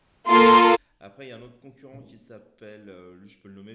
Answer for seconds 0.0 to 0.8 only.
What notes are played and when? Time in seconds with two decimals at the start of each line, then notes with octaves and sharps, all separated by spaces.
0.29 A#3 F4 A4 C6